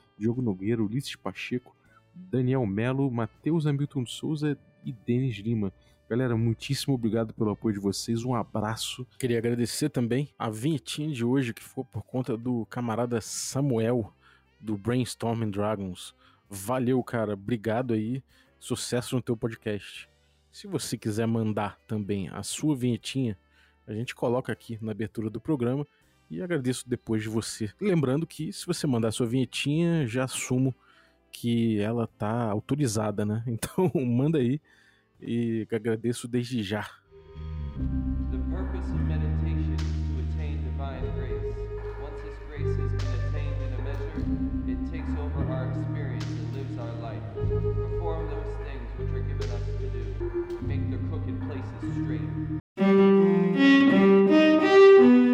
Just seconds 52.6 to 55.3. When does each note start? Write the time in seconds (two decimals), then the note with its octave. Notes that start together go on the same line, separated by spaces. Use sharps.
52.78 G3
53.16 F3
53.57 C#4
53.91 G3
54.30 D#4
54.62 G4
55.01 B3